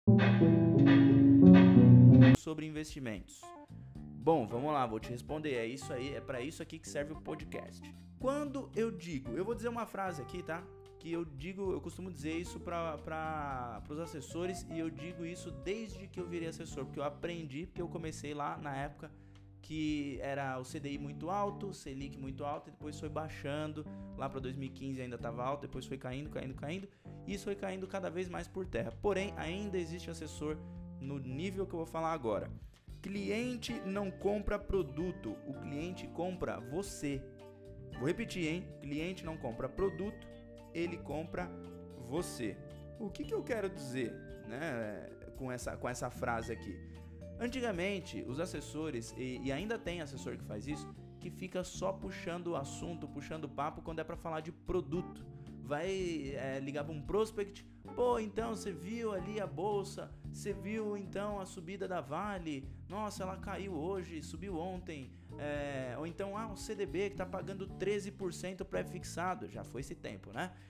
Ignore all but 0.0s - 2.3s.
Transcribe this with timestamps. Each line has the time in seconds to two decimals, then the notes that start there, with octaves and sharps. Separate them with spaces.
0.07 A#2 G3
0.41 E3
0.74 C#3
1.08 C#3
1.42 F#3
1.76 B2
2.10 C3